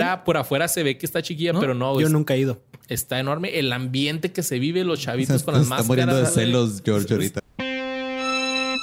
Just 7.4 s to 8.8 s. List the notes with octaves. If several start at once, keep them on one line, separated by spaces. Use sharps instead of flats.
C4
E6